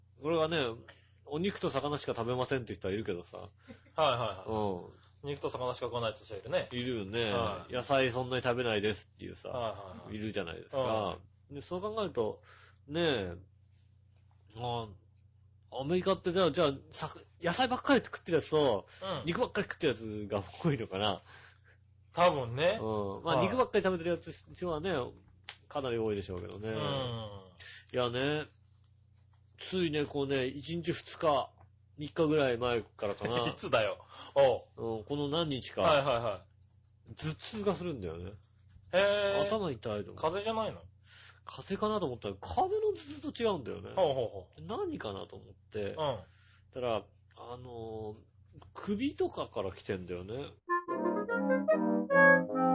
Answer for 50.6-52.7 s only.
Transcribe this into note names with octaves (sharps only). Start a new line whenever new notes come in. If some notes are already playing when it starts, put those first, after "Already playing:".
F4
C#2 C3 G3 A#3 D#4 F4
F4
G#4
G#2 G3 C#4 A#4
C5
G2 G3 A#3 D#4 D#5
G#2 F3 C4 C#5
G#2 F3 C4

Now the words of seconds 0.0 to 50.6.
これがね、お肉と魚しか食べませんっていう人はいるけどさ。いはいうはん。い。肉と魚しか食わない人いるね。いるよね、はい野菜そんなに食べないですっていうさ、はいはいはいいるじゃないですか。でそう考えると、ねえ、あアメリカってじゃあ、じゃあさ野菜ばっかり食ってるやつと、うん。肉ばっかり食ってるやつが多いのかな。多分ね。うん。まあ、はい肉ばっかり食べてるやつ一はね、かなり多いでしょうけどね。うん。いやね、ついね、こうね、1日2日、3日ぐらい前からかいな、 つだよ。おう。うん、この何日か、はいはいは頭痛がするんだよね。い。へぇー。頭痛いと思う。風邪じゃないの？風邪かなと思ったら、風邪の頭痛と違うんだよね。ほうほう何かなと思って、ほう。うん。たら、あのー首とかから来てんだよね。